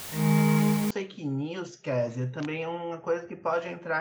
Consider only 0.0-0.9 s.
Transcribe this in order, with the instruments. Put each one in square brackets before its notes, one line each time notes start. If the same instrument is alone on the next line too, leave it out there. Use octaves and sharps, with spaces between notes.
[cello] D#3 G#3